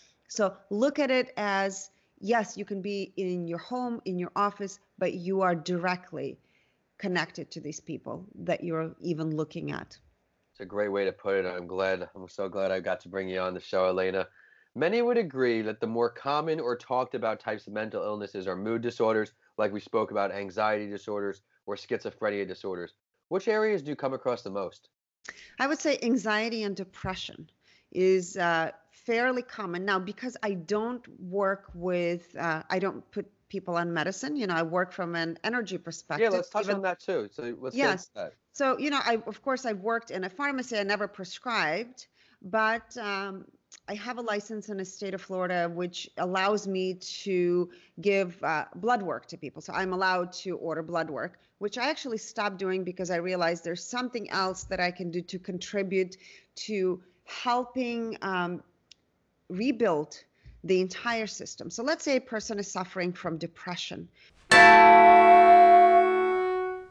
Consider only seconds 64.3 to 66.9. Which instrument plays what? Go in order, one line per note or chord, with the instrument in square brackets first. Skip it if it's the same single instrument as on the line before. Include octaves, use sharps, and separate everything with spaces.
[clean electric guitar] A3 E4 [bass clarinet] F#4 [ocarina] F5 [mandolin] A5